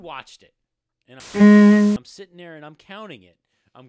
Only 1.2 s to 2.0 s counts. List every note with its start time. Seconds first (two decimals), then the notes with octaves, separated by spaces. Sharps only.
1.35 G#3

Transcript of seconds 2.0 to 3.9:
I'm sitting there and I'm counting it, I'm